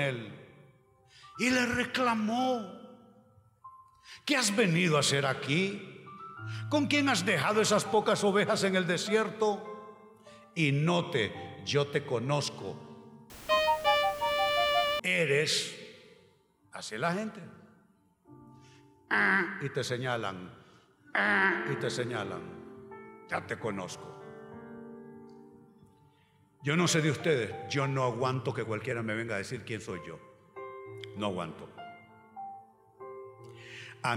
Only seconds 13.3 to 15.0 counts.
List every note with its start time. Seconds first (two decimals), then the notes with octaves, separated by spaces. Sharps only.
13.50 D#5 C6
13.67 A#5
13.85 D5 G#5
14.03 G5
14.21 D5 A#5
14.38 G5
14.56 F5
14.74 F5